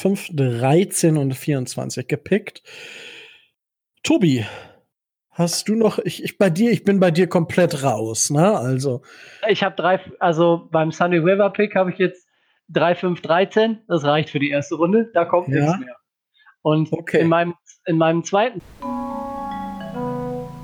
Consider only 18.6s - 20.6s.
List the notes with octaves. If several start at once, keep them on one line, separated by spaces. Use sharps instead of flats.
B3 C#4
A3
G3
G3
G3
E3
C#3 B3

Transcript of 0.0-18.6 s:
5, 13 und 24 gepickt. Tobi, hast du noch, ich, ich bei dir, ich bin bei dir komplett raus, ne? Also. Ich habe drei, also beim Sunny River Pick habe ich jetzt 3, 5, 13. Das reicht für die erste Runde. Da kommt ja. nichts mehr. Und okay. in, meinem, in meinem zweiten